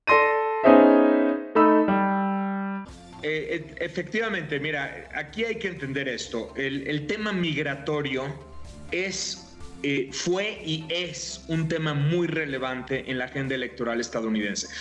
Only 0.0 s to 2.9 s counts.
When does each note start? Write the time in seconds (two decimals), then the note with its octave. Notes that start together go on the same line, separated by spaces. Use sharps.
0.07 A4 D5 C6 A#6 D#7
0.64 B3 C#4 D#4 G#4 C5 E5
1.55 A3 D#4 B5 E6
1.88 G3